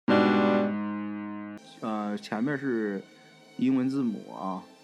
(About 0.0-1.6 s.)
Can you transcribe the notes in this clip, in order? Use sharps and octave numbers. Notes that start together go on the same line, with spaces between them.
G#2 B2 G3 D4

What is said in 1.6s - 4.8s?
呃，前面是英文字母啊，